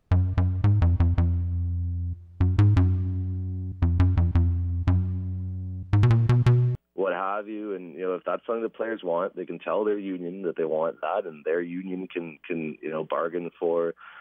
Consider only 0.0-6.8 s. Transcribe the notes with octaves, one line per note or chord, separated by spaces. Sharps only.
F#2
F#2
G#2
F2
F2
F2
F#2
G#2
F#2
F2
F#2
F2
F2
F#2
G#2
B2
A#2
B2
B2